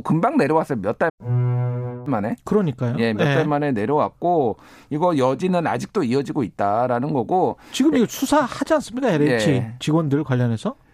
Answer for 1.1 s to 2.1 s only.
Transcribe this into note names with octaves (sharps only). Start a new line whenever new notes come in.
B2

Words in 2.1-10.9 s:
만에. 그러니까요. 예, 몇 예. 달 만에 내려왔고 이거 여지는 아직도 이어지고 있다라는 거고 지금 이거 수사 하지 않습니까? LH 예. 직원들 관련해서?